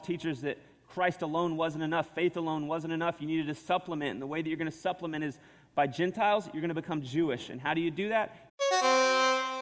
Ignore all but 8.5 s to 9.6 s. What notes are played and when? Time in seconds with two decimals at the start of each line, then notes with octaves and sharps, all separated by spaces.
8.61 C#5
8.71 F#4
8.82 C4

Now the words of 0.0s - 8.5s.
teachers that Christ alone wasn't enough, faith alone wasn't enough. You needed to supplement. And the way that you're going to supplement is by Gentiles, you're going to become Jewish. And how do you do that?